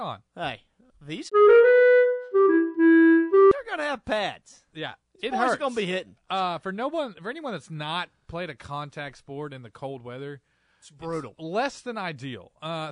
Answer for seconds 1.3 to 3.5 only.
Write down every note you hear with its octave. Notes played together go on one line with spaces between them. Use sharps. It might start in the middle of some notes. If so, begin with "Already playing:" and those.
G#4
A#4
B4
G4
E4
E4
G4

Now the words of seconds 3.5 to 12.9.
are gonna have pads. Yeah, These it hurts. gonna be hitting. Uh, for no one, for anyone that's not played a contact sport in the cold weather, it's brutal. less than ideal. Uh,